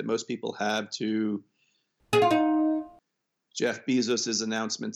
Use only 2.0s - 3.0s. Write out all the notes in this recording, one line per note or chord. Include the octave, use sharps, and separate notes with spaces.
G#4
F4
D#4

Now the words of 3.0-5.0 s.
Jeff Bezos' announcement